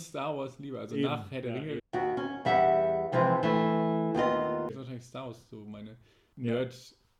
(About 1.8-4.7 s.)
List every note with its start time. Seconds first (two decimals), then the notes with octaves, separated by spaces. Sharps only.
1.93 D#2 F#4
2.17 C#4
2.45 E2 G3 E5 F#5
3.12 C3 E3 F3 G#3
3.43 E3 A3
4.14 D#2 B3 F4 D#5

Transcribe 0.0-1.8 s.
Star Wars liebe. Also Eben, nach Herr der ja, Ringe eben.